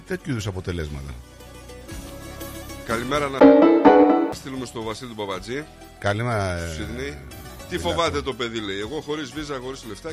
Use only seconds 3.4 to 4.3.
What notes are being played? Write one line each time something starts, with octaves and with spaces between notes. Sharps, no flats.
C#4 D4 A#4 C5
E4 A4
D4 F#4 G#4 A#4 B4
E4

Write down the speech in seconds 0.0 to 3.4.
τέτοιου είδους αποτελέσματα Καλημέρα να